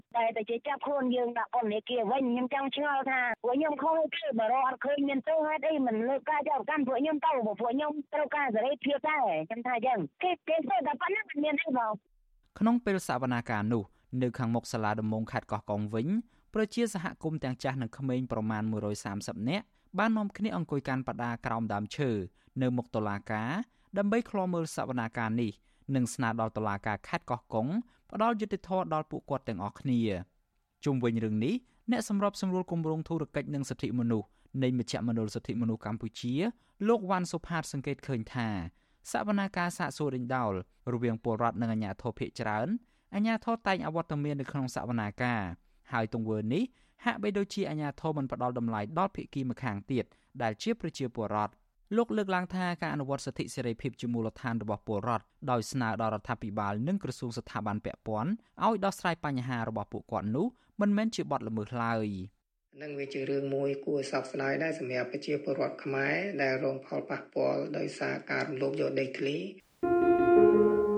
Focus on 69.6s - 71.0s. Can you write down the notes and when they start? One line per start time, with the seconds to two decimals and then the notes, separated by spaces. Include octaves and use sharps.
69.83 F4
70.02 F4
70.19 F4
70.36 G#3
70.53 G#3
70.71 G#3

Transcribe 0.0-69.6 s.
តែតែជាចាប់ខ្លួនយើងដាក់ពន្ធនាគារវិញខ្ញុំចង់ឆ្ងល់ថាពួកខ្ញុំខំគឺបើរកអត់ឃើញមានទៅហេតុអីមិនលើកការចាប់ប្រកាន់ពួកខ្ញុំទៅពួកខ្ញុំត្រូវការសេរីភាពដែរខ្ញុំថាអញ្ចឹងគេគេធ្វើតែប៉ុណ្ណឹងមានទេបងក្នុងពេលសវនាការនោះនៅខាងមុខសាលាដំបងខេត្តកោះកុងវិញប្រជាសហគមន៍ទាំងចាស់និងក្មេងប្រមាណ 130នាក់ បាននាំគ្នាអង្គុយកាន់បដាក្រោមដើមឈើនៅមុខតុលាការដើម្បីឃ្លាំមើលសវនាការនេះនិងស្នើដល់តុលាការខេត្តកោះកុងផ្ដល់យុត្តិធម៌ដល់ពួកគាត់ទាំងអស់គ្នាជុំវិញរឿងនេះអ្នកសម្របសម្រួលគម្រោងធុរកិច្ចនិងសិទ្ធិមនុស្សនៃមជ្ឈមណ្ឌលសិទ្ធិមនុស្សកម្ពុជាលោកវ៉ាន់សុផាតសង្កេតឃើញថាសវនាការសាកសួរដេញដោលរវាងពលរដ្ឋនិងអាជ្ញាធរភាគច្រើនអាជ្ញាធរតែងអវត្តមាននៅក្នុងសវនាការហើយទង្វើនេះហាក់បីដូចជាអាជ្ញាធរមិនផ្ដល់តម្លៃដល់ភាគីម្ខាងទៀតដែលជាប្រជាពលរដ្ឋលោកលើកឡើងថាការអនុវត្តសិទ្ធិសេរីភាពជាមូលដ្ឋានរបស់ពលរដ្ឋដោយស្នើដល់រដ្ឋាភិបាលនិងក្រសួងស្ថាប័នពាក់ព័ន្ធឲ្យដោះស្រាយបញ្ហារបស់ពួកគាត់នោះមិនមែនជាបទល្មើសឡើយ។នឹងវាជារឿងមួយគួរសោកស្ដាយដែរសម្រាប់ប្រជាពលរដ្ឋខ្មែរដែលរងផលប៉ះពាល់ដោយសារការរំលោភយកដីធ្លី